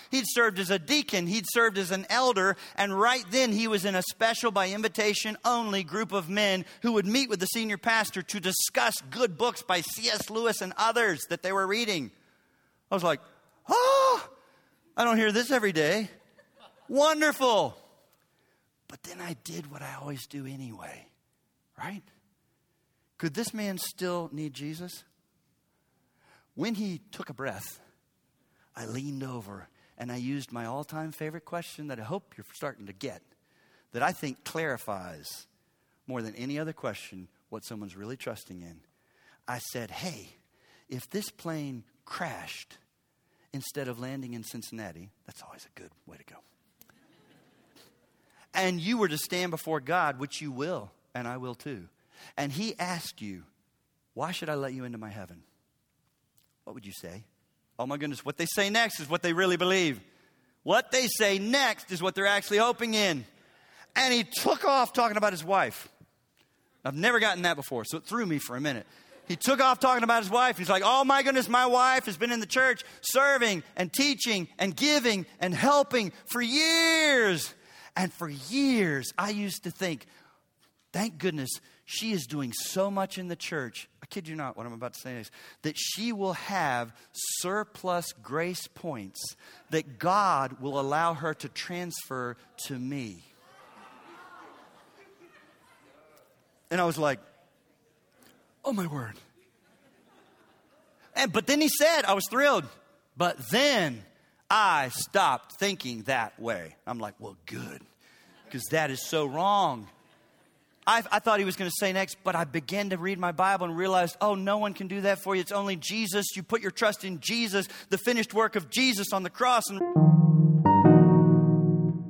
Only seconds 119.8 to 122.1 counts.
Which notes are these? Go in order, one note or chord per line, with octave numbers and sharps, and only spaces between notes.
F4
D#3 F3
G2 D4 A#5
A#2 D#3 F3 D#4 F#4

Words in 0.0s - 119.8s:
He'd served as a deacon, he'd served as an elder, and right then he was in a special, by invitation only, group of men who would meet with the senior pastor to discuss good books by C.S. Lewis and others that they were reading. I was like, oh, I don't hear this every day. Wonderful. But then I did what I always do anyway, right? Could this man still need Jesus? When he took a breath, I leaned over and I used my all time favorite question that I hope you're starting to get, that I think clarifies more than any other question what someone's really trusting in. I said, Hey, if this plane crashed instead of landing in Cincinnati, that's always a good way to go. and you were to stand before God, which you will, and I will too, and He asked you, Why should I let you into my heaven? What would you say? Oh my goodness, what they say next is what they really believe. What they say next is what they're actually hoping in. And he took off talking about his wife. I've never gotten that before, so it threw me for a minute. He took off talking about his wife. He's like, Oh my goodness, my wife has been in the church serving and teaching and giving and helping for years. And for years, I used to think, Thank goodness she is doing so much in the church. I kid you not, what I'm about to say is that she will have surplus grace points that God will allow her to transfer to me. And I was like, oh my word. And, but then he said, I was thrilled. But then I stopped thinking that way. I'm like, well, good, because that is so wrong. I, I, thought he was going to say next, but I began to read my Bible and realized, oh, no one can do that for you. It's only Jesus. You put your trust in Jesus, the finished work of Jesus on the cross and